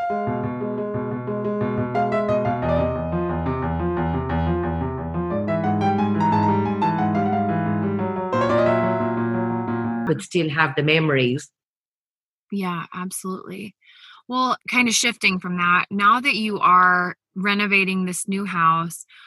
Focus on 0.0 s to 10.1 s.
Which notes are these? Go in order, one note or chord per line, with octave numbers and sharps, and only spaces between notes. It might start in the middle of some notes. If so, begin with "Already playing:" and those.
Already playing: F5
G#3
B2
B2
G#3
G#3
B2
B2
G#3
G#3
B2
B2
G#3 F5
G#3 E5
B2 D#5
B2 F5
E2 D#5
D5
C3 D#5
E2
F3
E2
C3
E2
F3
E2
C3
E2
F3
E2
C3
E2
F3
G#2 D5
E3 E5
G#2 F#5
G3 G5
G#2 G#5
E3
A#5
G#2 A5
A#5
G3
G#2 G#5
E3 A5
G#2 F#5
G3 F5
F#5
G#2 F5
E3
G#2
G3
F#3
F#3
A#2 C5
C#5
A#2 D5
D#5
F#3 E5
F#3
A#2
A#2
F#3
F#3
A#2
A#2